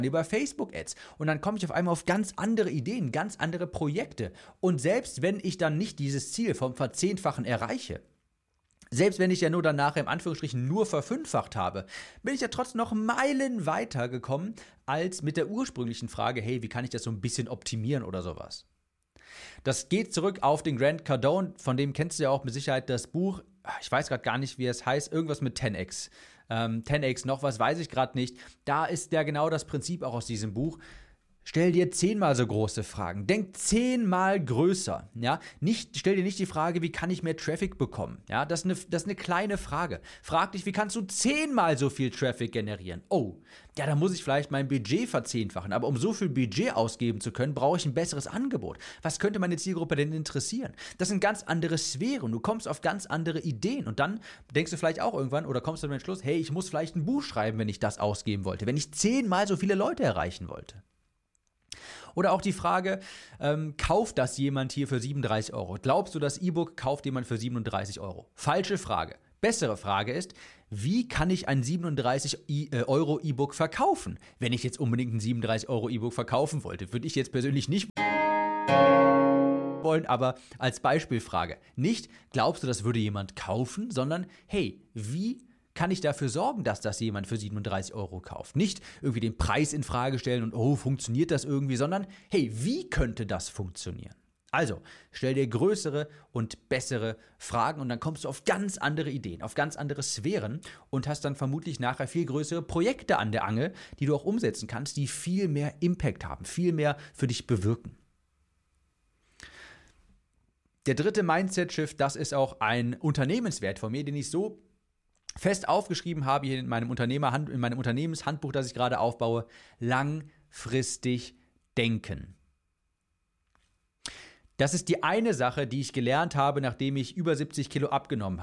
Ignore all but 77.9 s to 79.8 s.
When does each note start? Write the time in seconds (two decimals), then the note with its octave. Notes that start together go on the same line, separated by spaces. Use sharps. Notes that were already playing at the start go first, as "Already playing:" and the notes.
77.97 G#3 D#4 G#4
78.68 C#3 F3 C#4 A#4